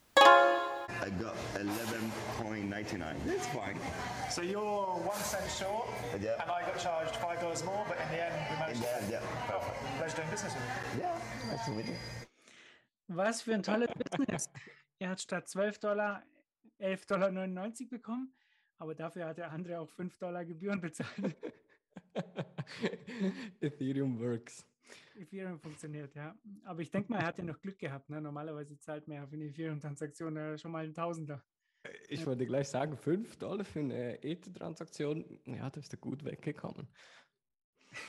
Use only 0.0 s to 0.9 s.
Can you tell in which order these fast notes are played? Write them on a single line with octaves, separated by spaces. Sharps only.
C#5 G#4 F4